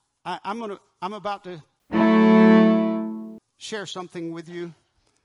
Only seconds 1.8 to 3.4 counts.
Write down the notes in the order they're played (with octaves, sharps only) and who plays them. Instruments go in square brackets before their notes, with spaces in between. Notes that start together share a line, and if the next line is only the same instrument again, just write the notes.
[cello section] F#3 A3 E4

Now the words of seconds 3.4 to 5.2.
share something with you